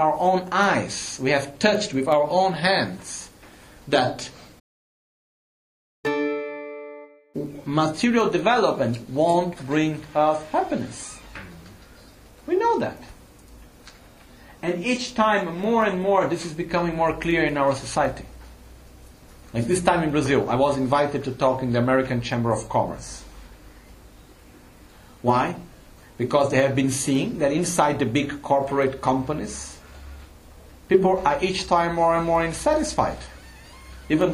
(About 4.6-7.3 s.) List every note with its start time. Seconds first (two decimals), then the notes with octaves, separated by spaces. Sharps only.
6.05 D4 A4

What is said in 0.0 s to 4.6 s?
our own eyes, we have touched with our own hands that